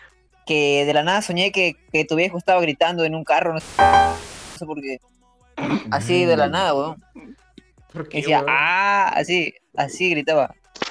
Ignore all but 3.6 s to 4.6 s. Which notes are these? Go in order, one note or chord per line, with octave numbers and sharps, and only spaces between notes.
E2 G5
G5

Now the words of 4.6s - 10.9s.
sé por qué. Así de la Mm. nada, weón. ¿Por Y qué, decía, weón? ah, así, así gritaba.